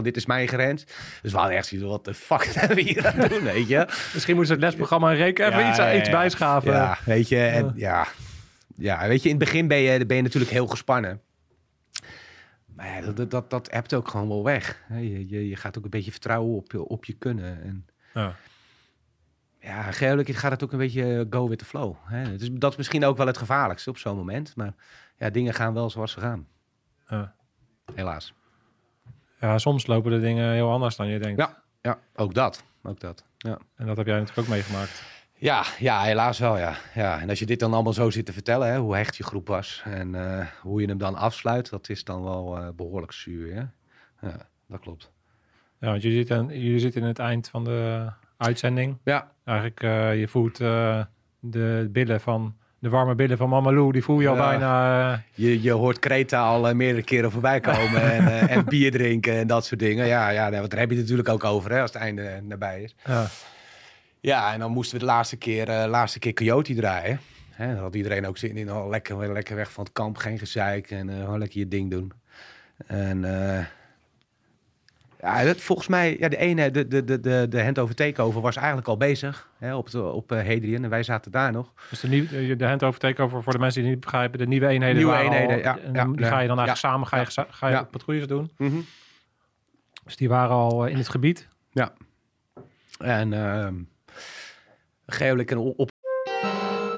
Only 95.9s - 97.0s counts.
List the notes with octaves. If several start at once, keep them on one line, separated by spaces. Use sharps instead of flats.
C5
G4 A#4
G3 G#3 F#4 E6